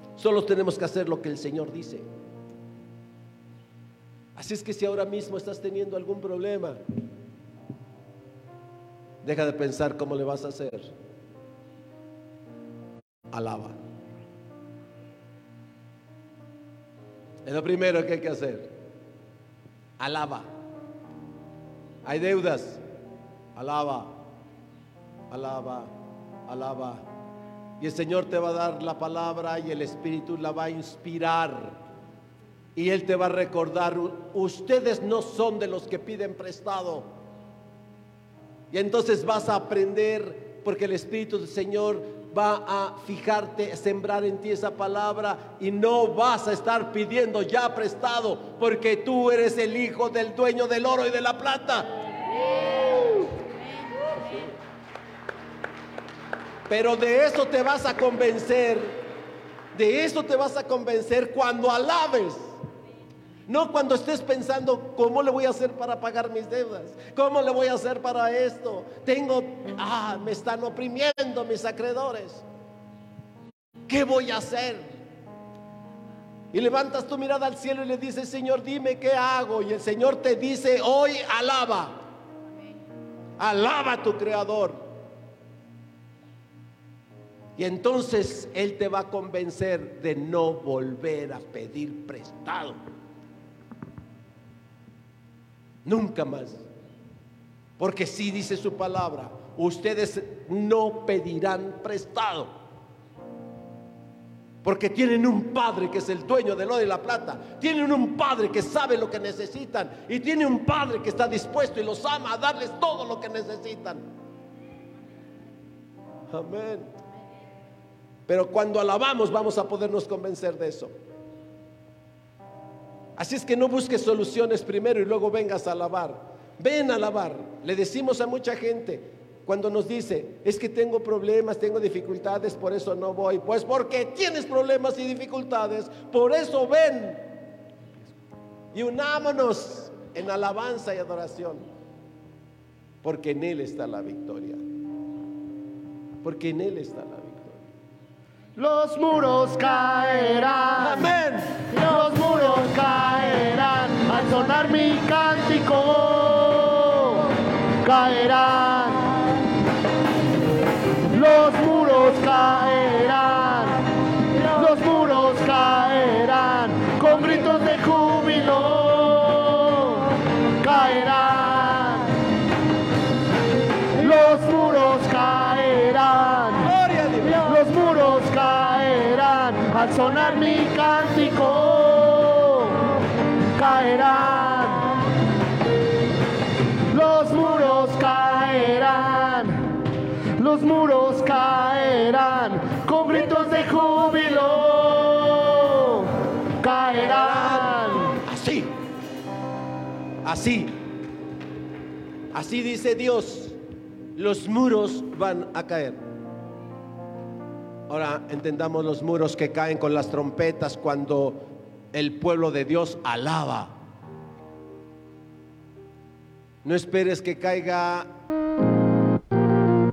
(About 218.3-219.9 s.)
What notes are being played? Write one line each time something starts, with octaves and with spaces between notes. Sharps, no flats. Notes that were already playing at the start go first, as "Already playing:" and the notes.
Already playing: D#4
A#2 F3 G#3 C4
A#2 F3 A#3 G4
G4
F4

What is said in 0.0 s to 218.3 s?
Solo tenemos que hacer lo que el Señor dice. Así es que si ahora mismo estás teniendo algún problema, deja de pensar cómo le vas a hacer. Alaba. Es lo primero que hay que hacer. Alaba. Hay deudas. Alaba. Alaba. Alaba. Y el Señor te va a dar la palabra y el Espíritu la va a inspirar. Y Él te va a recordar, ustedes no son de los que piden prestado. Y entonces vas a aprender, porque el Espíritu del Señor va a fijarte, sembrar en ti esa palabra y no vas a estar pidiendo ya prestado, porque tú eres el hijo del dueño del oro y de la plata. Pero de eso te vas a convencer. De eso te vas a convencer cuando alabes. No cuando estés pensando, ¿cómo le voy a hacer para pagar mis deudas? ¿Cómo le voy a hacer para esto? Tengo, ah, me están oprimiendo mis acreedores. ¿Qué voy a hacer? Y levantas tu mirada al cielo y le dices, Señor, dime qué hago. Y el Señor te dice, hoy alaba. Alaba a tu Creador. Y entonces Él te va a convencer de no volver a pedir prestado. Nunca más. Porque si dice su palabra, ustedes no pedirán prestado. Porque tienen un padre que es el dueño del oro y la plata. Tienen un padre que sabe lo que necesitan. Y tiene un padre que está dispuesto y los ama a darles todo lo que necesitan. Amén. Pero cuando alabamos vamos a podernos convencer de eso. Así es que no busques soluciones primero y luego vengas a alabar. Ven a alabar. Le decimos a mucha gente, cuando nos dice, es que tengo problemas, tengo dificultades, por eso no voy. Pues porque tienes problemas y dificultades, por eso ven. Y unámonos en alabanza y adoración. Porque en Él está la victoria. Porque en Él está la victoria. Los muros caerán. Amén. Los muros caerán al sonar mi cántico. Caerán. Los muros caerán. Los muros caerán con gritos de júbilo. Caerán. Los muros caerán. Al sonar mi cántico. Caerán. Los muros caerán. Los muros caerán con gritos de júbilo. Caerán. Así. Así. Así dice Dios. Los muros van a caer. Ahora entendamos los muros que caen con las trompetas cuando el pueblo de Dios alaba. No esperes que caiga